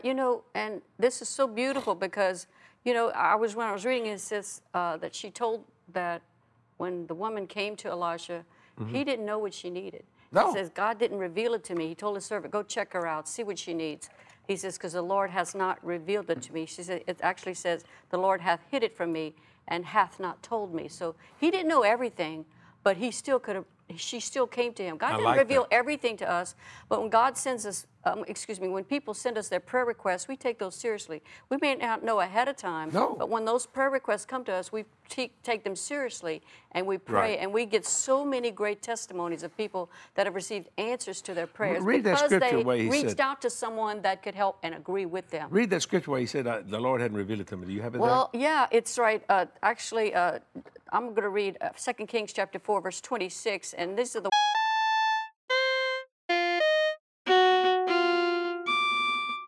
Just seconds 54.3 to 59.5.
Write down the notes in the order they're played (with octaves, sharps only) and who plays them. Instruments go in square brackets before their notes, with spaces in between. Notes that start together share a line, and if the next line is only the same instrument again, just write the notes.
[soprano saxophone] G#5
A5
C5
F4
D#5
[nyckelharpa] F#4
F4
D6